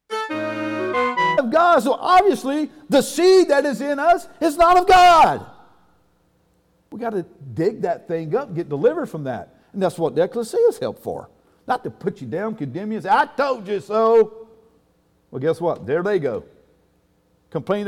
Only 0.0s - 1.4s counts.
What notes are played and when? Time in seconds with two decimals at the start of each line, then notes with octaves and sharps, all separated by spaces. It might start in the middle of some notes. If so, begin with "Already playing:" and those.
0.11 A4
0.30 A2 C#4 D#4
0.78 F#4
0.93 B3 C6
1.17 E3 F#3 B5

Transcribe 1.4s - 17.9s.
of God. So obviously, the seed that is in us is not of God. We got to dig that thing up, get delivered from that. And that's what the is helped for. Not to put you down, condemn you, say, I told you so. Well, guess what? There they go. Complain